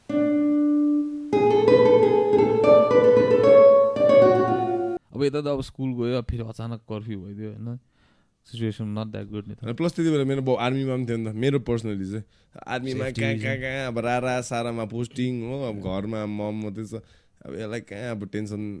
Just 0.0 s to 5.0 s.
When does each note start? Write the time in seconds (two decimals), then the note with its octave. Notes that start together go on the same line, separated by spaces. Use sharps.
0.09 D4
1.33 G#4
1.50 A4
1.68 B4
1.85 A4
2.03 G#4
2.33 G#4
2.38 A4
2.64 D5
2.91 B4
3.04 A4
3.17 B4
3.31 A4
3.43 C#5
3.96 D5
4.09 C#5
4.22 F#4
4.35 F#4
4.48 F4